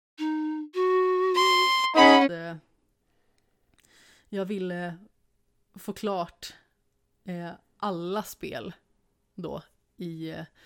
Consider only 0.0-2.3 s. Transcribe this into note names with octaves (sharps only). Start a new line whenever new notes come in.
D#4
F#4
C6
C#4 D#4 G#4 F#5 B5